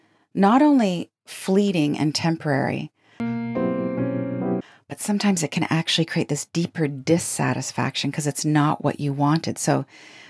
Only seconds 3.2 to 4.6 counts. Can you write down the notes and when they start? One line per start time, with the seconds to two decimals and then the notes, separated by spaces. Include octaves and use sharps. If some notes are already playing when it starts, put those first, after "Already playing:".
Already playing: B2 A#3
3.55 F#3 B3 C4 E4 G4
3.97 B2 C#4
4.40 F#3 B3 E4 G4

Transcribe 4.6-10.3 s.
but sometimes it can actually create this deeper dissatisfaction because it's not what you wanted. So